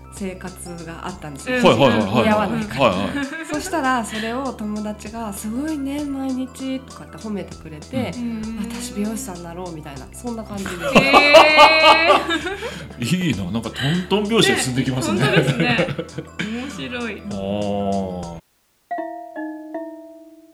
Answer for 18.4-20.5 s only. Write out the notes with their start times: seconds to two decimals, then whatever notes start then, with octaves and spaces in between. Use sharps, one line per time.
18.91 F5
18.98 E4 E5
19.36 D#4 D#5
19.74 E4 E5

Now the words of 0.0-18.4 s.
生活があったんですよ。うん。はいはいはいはい。似合わないから。はいはいそしたらそれを友達が「すごいね毎日」とかって褒めてくれて、私美容師さんになろうみたいなそんな感じで。へ いいな。なんかトントン拍子で進んできますね。本当ですね。面白い。ああ。